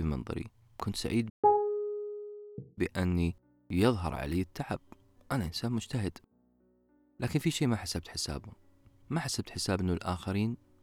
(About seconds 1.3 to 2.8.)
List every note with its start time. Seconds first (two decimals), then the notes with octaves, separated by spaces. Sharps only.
1.44 G#4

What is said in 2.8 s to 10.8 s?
بأني يظهر علي التعب. أنا إنسان مجتهد. لكن في شيء ما حسبت حسابه. ما حسبت حساب أنه الآخرين